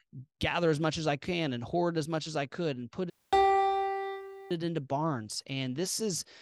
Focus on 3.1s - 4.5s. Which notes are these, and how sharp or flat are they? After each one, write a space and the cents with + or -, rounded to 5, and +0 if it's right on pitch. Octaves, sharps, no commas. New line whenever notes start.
G4 -10